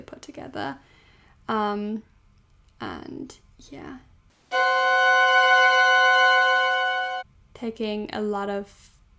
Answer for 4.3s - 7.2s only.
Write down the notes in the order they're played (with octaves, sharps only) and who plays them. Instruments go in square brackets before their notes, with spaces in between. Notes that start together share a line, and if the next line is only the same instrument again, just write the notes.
[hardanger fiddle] C5 F#5